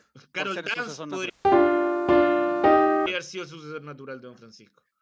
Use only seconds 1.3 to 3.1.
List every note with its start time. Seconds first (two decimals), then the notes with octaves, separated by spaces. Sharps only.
1.45 G4
1.52 D4 F4
2.09 D4 F4
2.64 D#4 G4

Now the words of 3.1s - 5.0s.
haber sido el sucesor natural de Don Francisco.